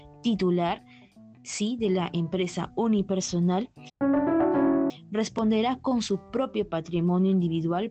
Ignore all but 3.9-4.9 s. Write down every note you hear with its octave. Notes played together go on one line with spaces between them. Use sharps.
C#4
D4
E4
D4 F#4
C#4 E4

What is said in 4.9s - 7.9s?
responderá con su propio patrimonio individual